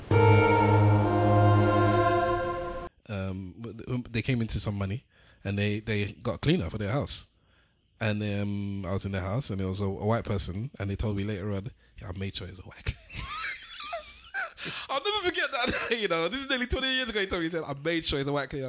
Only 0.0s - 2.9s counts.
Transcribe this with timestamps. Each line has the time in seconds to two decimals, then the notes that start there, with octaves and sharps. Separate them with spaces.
0.11 G#2 A4 A#4
1.01 F4 C5